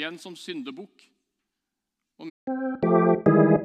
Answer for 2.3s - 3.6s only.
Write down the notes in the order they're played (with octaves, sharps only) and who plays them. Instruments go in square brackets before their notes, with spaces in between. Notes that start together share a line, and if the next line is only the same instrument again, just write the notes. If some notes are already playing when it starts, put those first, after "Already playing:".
[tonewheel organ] C4
F3 A3 G4
D#3 E3 G3 G#3 E4 G#4